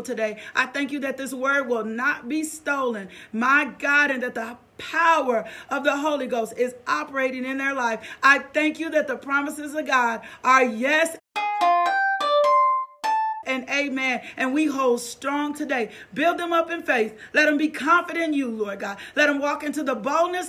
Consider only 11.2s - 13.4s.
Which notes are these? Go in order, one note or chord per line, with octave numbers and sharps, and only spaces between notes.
G#4
F4
G5
D5
C6
A5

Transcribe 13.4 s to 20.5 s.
and amen. And we hold strong today. Build them up in faith. Let them be confident in you, Lord God. Let them walk into the boldness